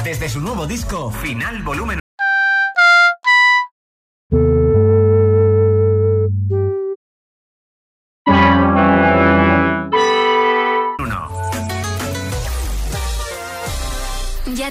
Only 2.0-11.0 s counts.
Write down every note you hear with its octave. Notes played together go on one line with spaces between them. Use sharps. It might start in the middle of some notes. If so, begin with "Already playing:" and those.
G5
F5
B5
D#2 C3 B3 A4
G2 A3
G4
F2 G3 C#4 B5
E3
B3 G4 A4 B5